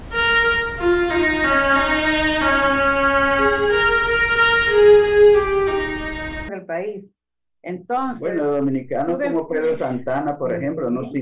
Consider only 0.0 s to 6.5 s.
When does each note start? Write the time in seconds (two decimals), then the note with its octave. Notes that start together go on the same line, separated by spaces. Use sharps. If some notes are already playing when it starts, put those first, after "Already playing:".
0.13 A#4
0.78 F4
1.10 D#4
1.44 C#4
1.76 D#4
2.41 C#4
2.74 C#4
3.39 G#4
3.71 A#4
4.04 A#4
4.37 A#4
4.69 G#4
5.02 G#4
5.34 G4
5.67 D#4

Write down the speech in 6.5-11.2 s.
del país entonces. Bueno, dominicanos como Pedro Santana, por ejemplo, no,